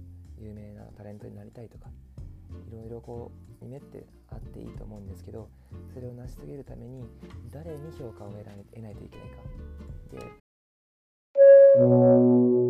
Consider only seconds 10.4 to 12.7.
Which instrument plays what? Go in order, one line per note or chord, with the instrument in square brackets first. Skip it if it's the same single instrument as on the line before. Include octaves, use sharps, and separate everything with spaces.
[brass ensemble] C#5
B2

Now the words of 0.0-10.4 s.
有名なタレントになりたいとか。いろいろこう夢ってあっていいと思うんですけどそれを成し遂げるために誰に評価を得ないといけないか。で